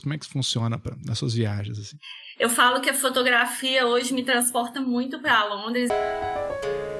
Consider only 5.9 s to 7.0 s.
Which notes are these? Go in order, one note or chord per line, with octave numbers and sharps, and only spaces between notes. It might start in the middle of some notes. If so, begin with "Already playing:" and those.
Already playing: G#3 C4 E4 F#5
F#5
D5
C#5
D3 F3 G#3